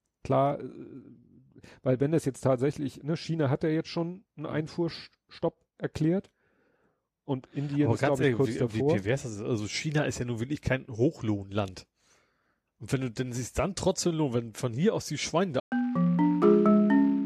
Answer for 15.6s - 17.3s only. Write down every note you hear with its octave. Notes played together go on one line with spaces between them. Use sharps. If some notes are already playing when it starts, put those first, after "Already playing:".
B3
F3
D4
G#3 F4 G#4
G#3
C#4